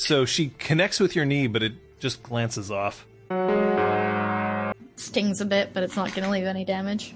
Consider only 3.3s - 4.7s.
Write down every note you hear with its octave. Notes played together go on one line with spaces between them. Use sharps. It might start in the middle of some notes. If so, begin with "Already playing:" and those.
Already playing: F#3 F#5
G#3
G#2